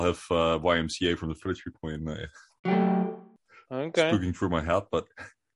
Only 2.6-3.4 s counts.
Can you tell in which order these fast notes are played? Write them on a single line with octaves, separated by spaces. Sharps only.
F#3 G4 A3